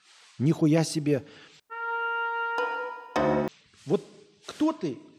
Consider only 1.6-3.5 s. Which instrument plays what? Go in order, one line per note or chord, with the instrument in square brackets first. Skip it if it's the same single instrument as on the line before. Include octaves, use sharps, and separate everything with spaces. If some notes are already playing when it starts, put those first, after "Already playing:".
[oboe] A#4
[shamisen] B4
[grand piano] D2 A6 [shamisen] D#4 F#4 C5